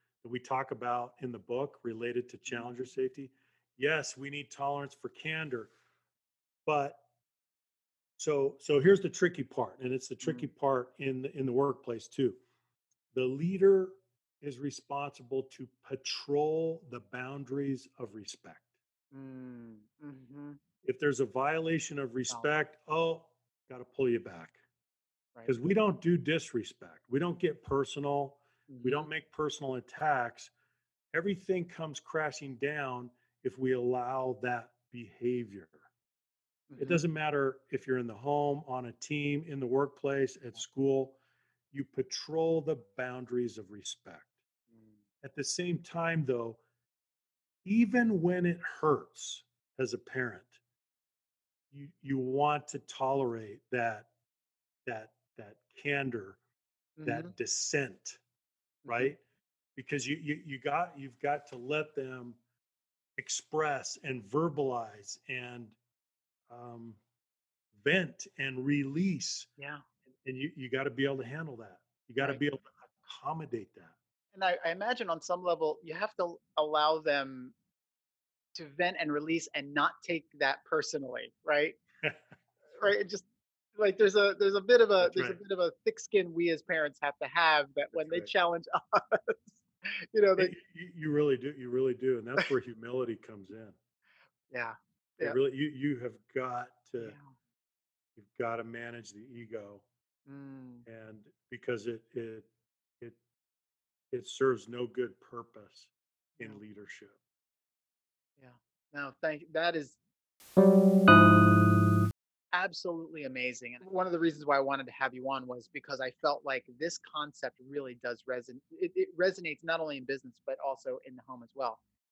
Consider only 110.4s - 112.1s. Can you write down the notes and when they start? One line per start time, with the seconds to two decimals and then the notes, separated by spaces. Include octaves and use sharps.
110.57 F#3 G3
111.08 G#2 F3 E4 D#6 F#6